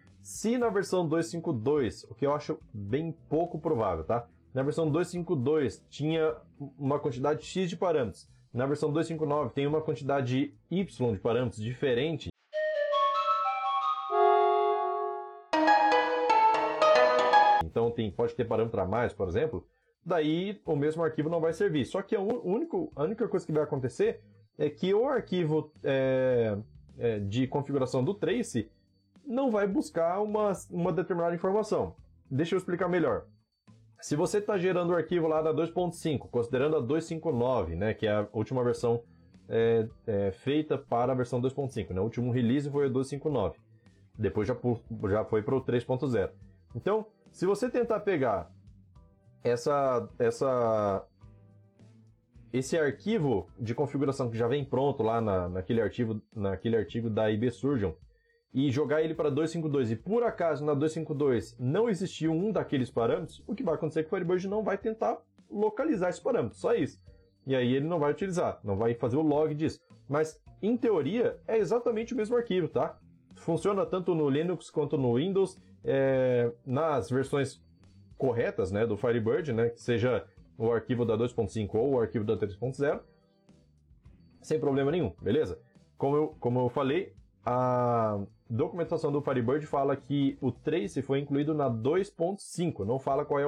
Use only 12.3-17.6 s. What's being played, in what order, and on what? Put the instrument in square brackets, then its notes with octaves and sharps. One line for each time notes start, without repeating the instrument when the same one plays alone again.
[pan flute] D#5
D5
C#6
E6
E6
G5
C#6
D#6
[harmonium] F#4 G#4 F5
[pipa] D#4
G#5
B4
A4
D#3
D#5
B3
G3
G#5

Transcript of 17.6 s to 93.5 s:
então tem, pode ter parâmetro a mais, por exemplo, daí o mesmo arquivo não vai servir. Só que a, único, a única coisa que vai acontecer é que o arquivo é, é, de configuração do Trace não vai buscar uma, uma determinada informação. Deixa eu explicar melhor. Se você está gerando o arquivo lá da 2.5, considerando a 259, né, que é a última versão é, é, feita para a versão 2.5, né, o último release foi a 259. Depois já, já foi para o 3.0. Então, se você tentar pegar essa, essa, esse arquivo de configuração que já vem pronto lá na, naquele, arquivo, naquele artigo da IB Surgeon e jogar ele para 252 e por acaso na 252 não existir um daqueles parâmetros, o que vai acontecer é que o Firebird não vai tentar localizar esse parâmetro, só isso. E aí ele não vai utilizar, não vai fazer o log disso. Mas, em teoria, é exatamente o mesmo arquivo, tá? Funciona tanto no Linux quanto no Windows, é, nas versões corretas né, do Firebird, né, que seja o arquivo da 2.5 ou o arquivo da 3.0, sem problema nenhum, beleza? Como eu, como eu falei, a documentação do Firebird fala que o Trace foi incluído na 2.5, não fala qual é